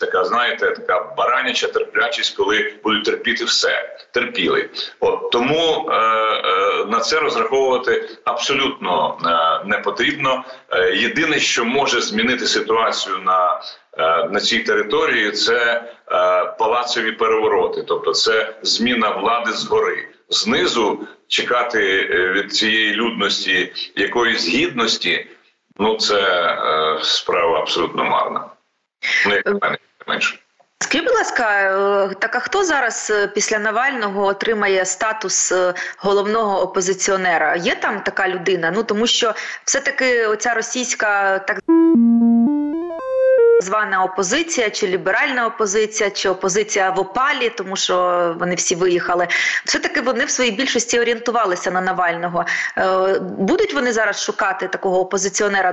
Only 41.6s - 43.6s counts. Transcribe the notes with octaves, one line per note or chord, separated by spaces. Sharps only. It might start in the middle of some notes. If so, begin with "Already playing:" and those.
E4
A#3
A#3
D4
E4
F4
E4
C5
A#4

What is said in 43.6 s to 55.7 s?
звана опозиція, чи ліберальна опозиція, чи опозиція в опалі, тому що вони всі виїхали. Все таки вони в своїй більшості орієнтувалися на Навального. Будуть вони зараз шукати такого опозиціонера